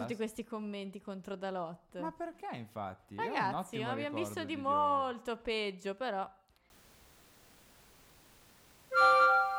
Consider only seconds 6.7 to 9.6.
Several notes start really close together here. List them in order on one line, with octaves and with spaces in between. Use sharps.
C5 F6 D6 G5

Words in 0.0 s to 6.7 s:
tutti questi commenti contro Dalot? Ma perché infatti? Ragazzi, abbiamo visto di Diogo. molto peggio, però